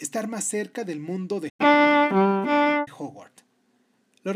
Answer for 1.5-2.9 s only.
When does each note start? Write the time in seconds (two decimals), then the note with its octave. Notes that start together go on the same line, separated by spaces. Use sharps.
1.61 D4
2.14 G3
2.48 D4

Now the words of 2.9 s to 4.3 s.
Hogwarts. Los